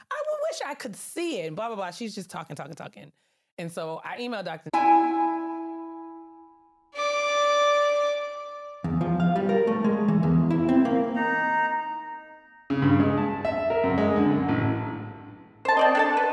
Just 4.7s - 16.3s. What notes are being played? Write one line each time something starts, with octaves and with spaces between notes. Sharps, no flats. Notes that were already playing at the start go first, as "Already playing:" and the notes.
E4 G#5
D5 D6
E2
F3
F5
G3
A#4
A3
G#3
E3
E2
E4
C4
A#3
D#4 A#5
C#3
G2
G#3
A5
E5
A#4
F#2
G#3
D3
F#2
A1
C5 A5
C4 D5 D#5
D4 A4 A5
B4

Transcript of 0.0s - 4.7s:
I would wish I could see it." Blah blah blah. She's just talking, talking, talking. And so I emailed Dr.